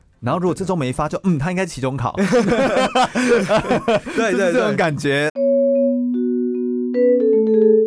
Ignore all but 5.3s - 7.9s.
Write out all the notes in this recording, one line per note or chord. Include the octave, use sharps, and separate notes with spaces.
B3 C#5
B3
F#4
B3
C#4 B4
A4
A3
A4
G#4
A4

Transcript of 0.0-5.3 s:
然后如果这周没发就，就嗯，他应该期中考。对对 对，这种感觉。